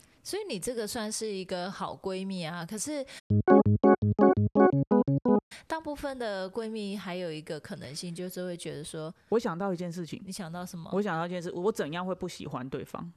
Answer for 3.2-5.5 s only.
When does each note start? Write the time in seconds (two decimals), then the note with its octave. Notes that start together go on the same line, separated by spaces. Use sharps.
3.30 G#2
3.48 G#3 C#4 F#4
3.66 G#2
3.83 G#3 C#4 F#4
4.02 G#2
4.19 G#3 C#4 F#4
4.37 G#2
4.55 G#3 C#4 F#4
4.73 C#3
4.91 G#3 B3
5.08 C#3
5.25 G#3 B3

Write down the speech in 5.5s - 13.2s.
大部分的闺蜜还有一个可能性，就是会觉得说，我想到一件事情，你想到什么？我想到一件事，我怎样会不喜欢对方？